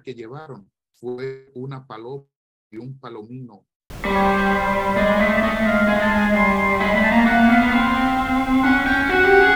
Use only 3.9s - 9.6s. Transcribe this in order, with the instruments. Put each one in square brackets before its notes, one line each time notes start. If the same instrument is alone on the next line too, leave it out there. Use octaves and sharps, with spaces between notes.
[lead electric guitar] G3 [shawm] C5
[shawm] C#5
C5
[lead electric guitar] G#3 [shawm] D5
[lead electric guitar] A3
[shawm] D5
[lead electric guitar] A3 [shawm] D#5
[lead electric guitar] G#3 [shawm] F5
[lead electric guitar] G#3 [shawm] G#5
[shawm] A5
G#5
[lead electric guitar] G3 [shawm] C6
[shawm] C6
[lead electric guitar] G#3 [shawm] B5
[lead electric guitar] A3 [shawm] B5
[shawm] A5
[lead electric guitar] A#3 [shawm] A#5
[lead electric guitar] A#3 [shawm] F#5
[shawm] F#5
[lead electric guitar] B3 [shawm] F5
[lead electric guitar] C4
[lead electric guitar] C#4 [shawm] F#5
[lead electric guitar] C#4 [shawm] G5
[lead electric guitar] F#4 [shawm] F#5
[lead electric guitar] G4
G#4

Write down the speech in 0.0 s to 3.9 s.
que llevaron fue una paloma y un palomino.